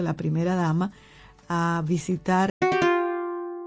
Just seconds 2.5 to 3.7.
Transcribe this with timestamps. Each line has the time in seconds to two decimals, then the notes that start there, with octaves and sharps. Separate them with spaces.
2.62 F#4
2.72 G4
2.82 F4